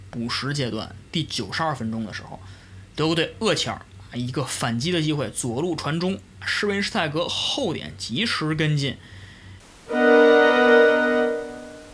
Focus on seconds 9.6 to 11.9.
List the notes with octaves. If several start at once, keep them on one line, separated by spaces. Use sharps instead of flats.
B3 D4 A#4 B4 D#5 F#5